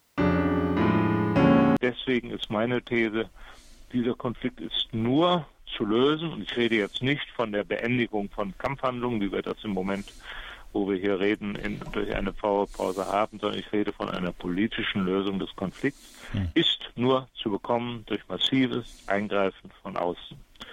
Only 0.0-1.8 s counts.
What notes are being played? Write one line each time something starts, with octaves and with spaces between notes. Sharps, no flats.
F2 C#3 F#3 D4
A2 F3 G#3
D#2 D3 F3 G#3 C#4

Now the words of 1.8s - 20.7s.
Deswegen ist meine These, dieser Konflikt ist nur zu lösen. Und ich rede jetzt nicht von der Beendigung von Kampfhandlungen, wie wir das im Moment wo wir hier reden, in, durch eine Pause haben, sondern ich rede von einer politischen Lösung des Konflikts, hm. ist nur zu bekommen durch massives Eingreifen von außen.